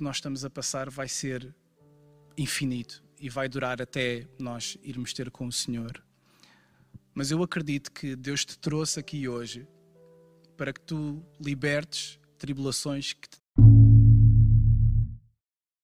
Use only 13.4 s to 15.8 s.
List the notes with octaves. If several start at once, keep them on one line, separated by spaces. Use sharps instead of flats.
D#1 A2 C#4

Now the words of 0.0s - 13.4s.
nós estamos a passar vai ser infinito e vai durar até nós irmos ter com o Senhor. Mas eu acredito que Deus te trouxe aqui hoje para que tu libertes tribulações que te